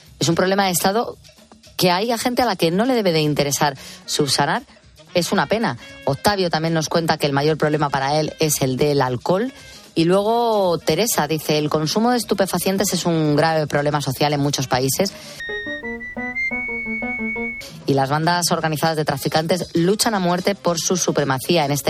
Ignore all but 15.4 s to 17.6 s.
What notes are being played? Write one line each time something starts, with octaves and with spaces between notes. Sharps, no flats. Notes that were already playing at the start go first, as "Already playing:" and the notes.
Already playing: A#6
G#4
D4
A#3 B6
B6
B3 B6
C7
B3 C#7
A#3
A3
B3
A3
A#3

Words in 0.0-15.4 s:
Es un problema de Estado que hay a gente a la que no le debe de interesar subsanar. Es una pena. Octavio también nos cuenta que el mayor problema para él es el del alcohol. Y luego Teresa dice, el consumo de estupefacientes es un grave problema social en muchos países